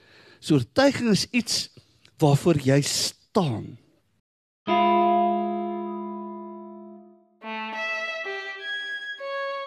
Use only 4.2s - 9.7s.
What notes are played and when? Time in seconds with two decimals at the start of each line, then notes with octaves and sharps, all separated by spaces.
4.67 G#3 E4 F4
7.43 A3
7.75 E5
8.25 G4
8.61 G#6
9.20 C#5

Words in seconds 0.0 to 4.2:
So oortuiging is iets waarvoor jy staan